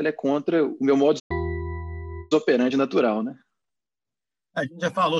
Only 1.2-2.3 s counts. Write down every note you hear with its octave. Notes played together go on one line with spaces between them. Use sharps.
E2 F4 G4 B5 B6